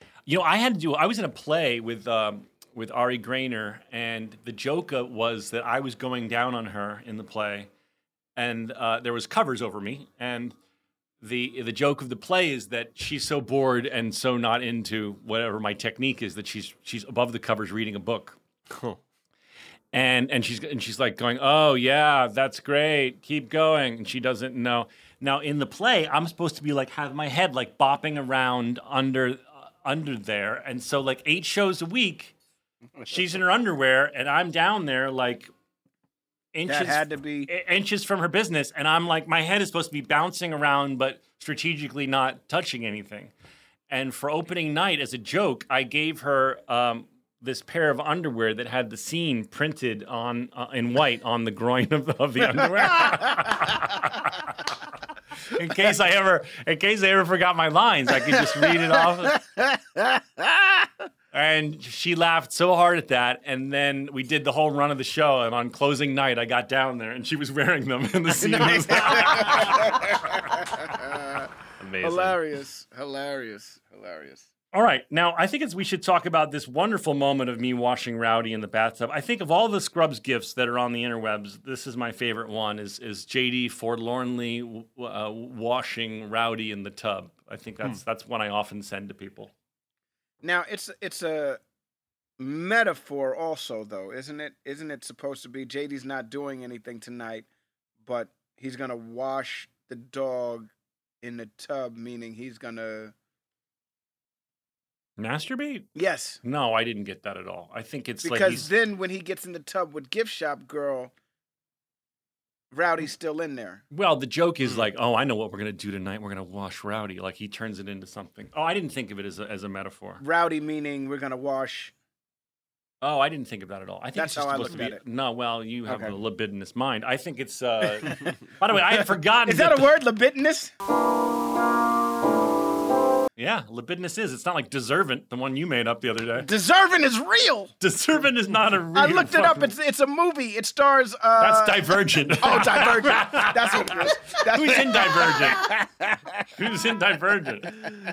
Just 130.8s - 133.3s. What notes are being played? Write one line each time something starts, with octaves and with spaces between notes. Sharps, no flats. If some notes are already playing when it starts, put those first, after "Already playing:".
Already playing: G3
E3 A#3 D4
A#3 F4 A#4
A2 E3 G3 D4
E3 G3 C4 G4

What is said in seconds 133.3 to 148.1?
Yeah, libidinous is. It's not like deservant, the one you made up the other day. Deserving is real. Deservant is not a real. I looked it up. fucking- It's it's a movie. It stars uh That's Divergent. Oh, Divergent. That's what it is. That's Who's in Divergent? Who's in Divergent?